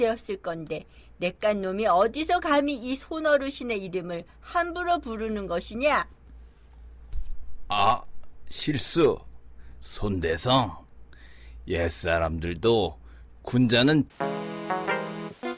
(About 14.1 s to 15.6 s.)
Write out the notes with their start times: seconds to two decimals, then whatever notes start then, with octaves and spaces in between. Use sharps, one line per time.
14.20 C#3 E3 G#3
14.70 F#3
14.88 G3 A#4 C5
15.43 B3 F4 F5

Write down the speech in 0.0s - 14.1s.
되었을 건데, 내깟 놈이 어디서 감히 이 손어르신의 이름을 함부로 부르는 것이냐? 아, 실수. 손대성. 옛사람들도 군자는